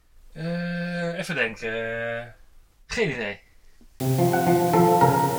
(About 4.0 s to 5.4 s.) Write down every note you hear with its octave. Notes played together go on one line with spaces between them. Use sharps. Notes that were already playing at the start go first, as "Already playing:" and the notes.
Already playing: C3
F3
F#5
F3
F3 A4
C#3 A#4